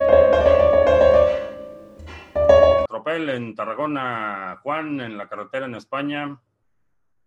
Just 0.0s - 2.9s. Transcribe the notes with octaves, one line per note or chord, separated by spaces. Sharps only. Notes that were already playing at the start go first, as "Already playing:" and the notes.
Already playing: C#5 D#5
C5
C#5
C5
D5
C#5
D5
C#5
C5
C#5
D5
D5
C#5
C#5